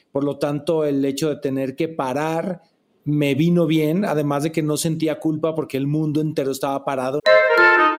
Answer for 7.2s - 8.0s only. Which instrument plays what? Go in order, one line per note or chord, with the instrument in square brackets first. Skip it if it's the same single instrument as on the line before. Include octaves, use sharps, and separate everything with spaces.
[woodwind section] A4 C5 [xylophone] D#5
[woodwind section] C5
A#4
[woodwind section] F4 A4 [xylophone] F6
[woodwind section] D#4